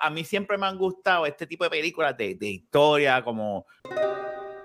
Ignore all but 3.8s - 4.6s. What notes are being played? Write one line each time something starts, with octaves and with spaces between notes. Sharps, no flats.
C5
F#4
D#5
G4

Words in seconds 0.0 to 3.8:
A mí siempre me han gustado este tipo de películas de, de historia, como,